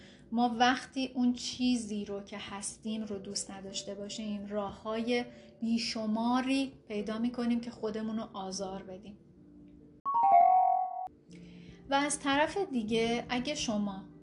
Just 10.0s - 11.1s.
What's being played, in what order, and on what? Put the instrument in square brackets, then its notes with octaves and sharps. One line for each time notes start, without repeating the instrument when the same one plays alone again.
[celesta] C#6
A#5
G5
F5
F#5